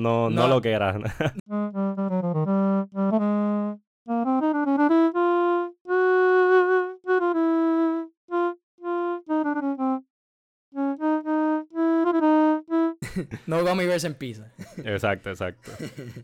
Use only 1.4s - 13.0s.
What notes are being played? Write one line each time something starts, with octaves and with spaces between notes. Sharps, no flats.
G#3
G3
G3
F#3
F3
D#3
G3
G3
A3
G#3
A#3
C4
D#4
D4
C#4
D4
E4
F4
F#4
F#4
F4
E4
F4
F4
D#4
D4
D4
C#4
C4
C#4
D#4
D#4
E4
F4
E4
D#4
E4